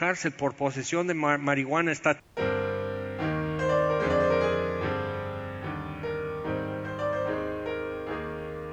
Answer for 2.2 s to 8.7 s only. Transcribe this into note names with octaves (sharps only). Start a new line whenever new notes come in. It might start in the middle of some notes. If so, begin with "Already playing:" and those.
G2 D3 G3 C4 A#4
D#2 D#3 A#3
C5
D5
A#4
F2 D3 G#3 C5
D5
C5
A#4
G#4
G2 D3 G3 C4
D#2 D3 G3
A#4
G#2 D#3 G3 C4
C5
D5
C5
D#2 D#3 G#3 C4
A#4
D#2 D#3 A#3 G#4